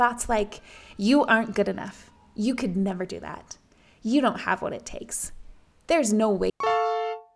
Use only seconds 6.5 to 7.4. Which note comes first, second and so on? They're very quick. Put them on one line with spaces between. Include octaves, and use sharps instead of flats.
C#6 A4 F5 A5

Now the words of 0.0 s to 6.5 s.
thoughts like, You aren't good enough. You could never do that. You don't have what it takes. There's no way